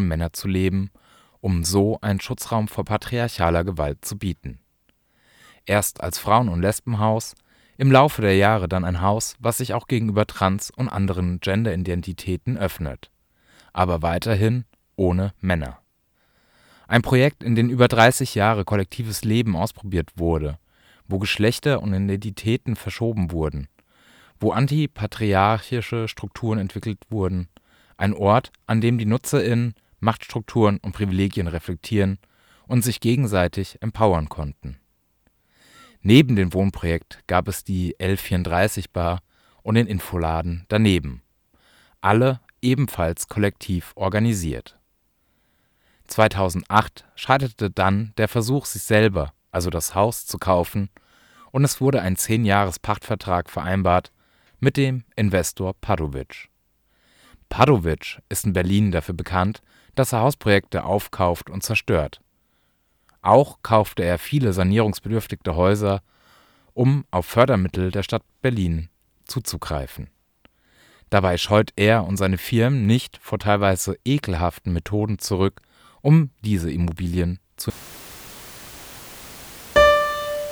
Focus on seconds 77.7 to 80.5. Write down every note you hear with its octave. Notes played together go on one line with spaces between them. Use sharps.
D5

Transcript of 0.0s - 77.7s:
Männer zu leben, um so einen Schutzraum vor patriarchaler Gewalt zu bieten. Erst als Frauen und Lesbenhaus, im Laufe der Jahre dann ein Haus, was sich auch gegenüber Trans und anderen Genderidentitäten öffnet, aber weiterhin ohne Männer. Ein Projekt, in dem über 30 Jahre kollektives Leben ausprobiert wurde, wo Geschlechter und Identitäten verschoben wurden, wo antipatriarchische Strukturen entwickelt wurden, ein Ort, an dem die NutzerInnen Machtstrukturen und Privilegien reflektieren und sich gegenseitig empowern konnten. Neben dem Wohnprojekt gab es die L34-Bar und den Infoladen daneben, alle ebenfalls kollektiv organisiert. 2008 scheiterte dann der Versuch, sich selber, also das Haus, zu kaufen, und es wurde ein 10-Jahres-Pachtvertrag vereinbart mit dem Investor Padovic. Padovic ist in Berlin dafür bekannt, dass er Hausprojekte aufkauft und zerstört. Auch kaufte er viele sanierungsbedürftige Häuser, um auf Fördermittel der Stadt Berlin zuzugreifen. Dabei scheut er und seine Firmen nicht vor teilweise ekelhaften Methoden zurück, um diese Immobilien zu